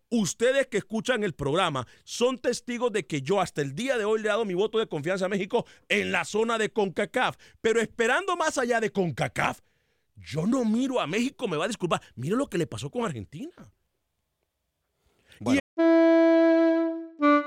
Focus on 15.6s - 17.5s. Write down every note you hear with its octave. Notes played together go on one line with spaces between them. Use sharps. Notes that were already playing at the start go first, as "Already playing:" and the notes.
E4
D4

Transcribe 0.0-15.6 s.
Ustedes que escuchan el programa son testigos de que yo hasta el día de hoy le he dado mi voto de confianza a México en la zona de CONCACAF. Pero esperando más allá de CONCACAF, yo no miro a México, me va a disculpar. Mire lo que le pasó con Argentina. Bueno.